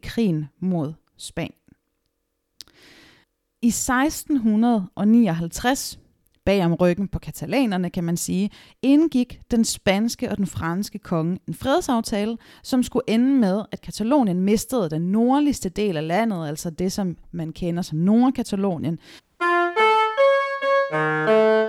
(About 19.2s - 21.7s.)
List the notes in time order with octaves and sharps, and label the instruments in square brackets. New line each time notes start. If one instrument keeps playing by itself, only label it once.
[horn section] F4
A4
C#5
C#5
D#3
A3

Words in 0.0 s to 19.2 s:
krigen mod Spanien. I 1659 bag om ryggen på katalanerne, kan man sige, indgik den spanske og den franske konge en fredsaftale, som skulle ende med, at Katalonien mistede den nordligste del af landet, altså det, som man kender som Nordkatalonien,